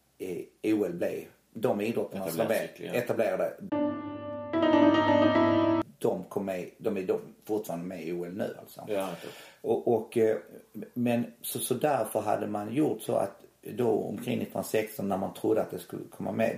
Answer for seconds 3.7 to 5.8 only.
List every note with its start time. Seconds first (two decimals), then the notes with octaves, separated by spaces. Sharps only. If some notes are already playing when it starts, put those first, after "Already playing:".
3.72 D4
4.53 E4
4.62 D#4
4.73 D4
4.83 D#4
4.94 D#4
5.08 D4
5.22 D#4
5.35 E4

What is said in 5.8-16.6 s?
de, kom med, de är de fortfarande med i OL nu alltså. Ja, och, och, eh, men så, så därför hade man gjort så att då omkring 1916 när man trodde att det skulle komma med.